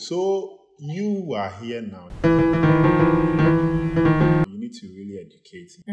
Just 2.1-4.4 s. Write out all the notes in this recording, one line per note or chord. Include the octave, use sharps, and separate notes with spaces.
E3
E3
E3
D#3
E3
D#3 F3
E3
D#3
E3
E3
D#3
D#3 F3